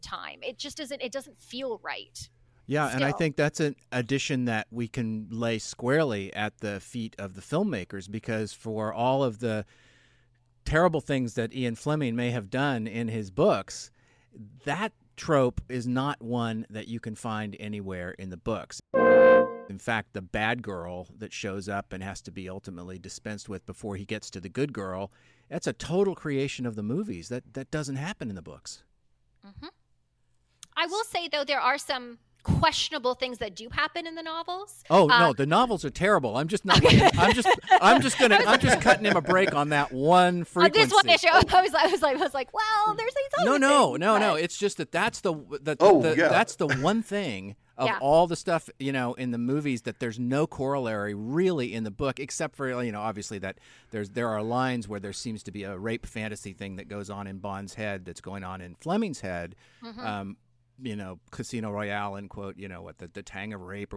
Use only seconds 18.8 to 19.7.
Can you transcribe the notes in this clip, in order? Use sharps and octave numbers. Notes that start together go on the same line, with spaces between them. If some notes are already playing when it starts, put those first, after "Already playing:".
B1 A#3 C5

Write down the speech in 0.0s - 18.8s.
time. It just doesn't it doesn't feel right. Yeah, Still. and I think that's an addition that we can lay squarely at the feet of the filmmakers because for all of the terrible things that Ian Fleming may have done in his books, that trope is not one that you can find anywhere in the books.